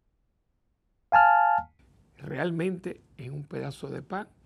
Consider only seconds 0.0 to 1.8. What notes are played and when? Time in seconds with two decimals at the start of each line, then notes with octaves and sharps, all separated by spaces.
1.12 F5 G#5 A5 F6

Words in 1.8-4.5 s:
realmente en un pedazo de pan